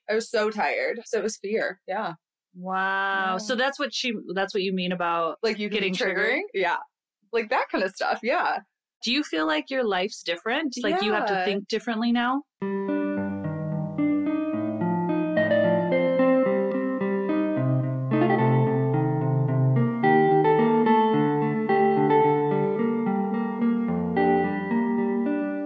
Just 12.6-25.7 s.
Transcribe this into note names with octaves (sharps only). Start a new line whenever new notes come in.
G3
D4
G2
D#3
G2
D4
D#4
A2
F3
D#4
A2 D#5
D5
F3
C4 C5
C4
G3
C4
G3
D#4
C3
C3
A3 D#4
F4
G4
C3 A4
C3
D#3
C3
C3
A#3
D#3 G4
D#3
A4
A#3
A3 A4
D3
A3
A3 G4
D3
A4
D3
G3
A#3
G3
A#3
A#3
F2
D4 G4
G3
A#3
G3
D4